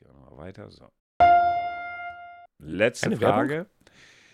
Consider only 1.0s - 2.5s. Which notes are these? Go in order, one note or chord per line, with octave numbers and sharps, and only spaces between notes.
F5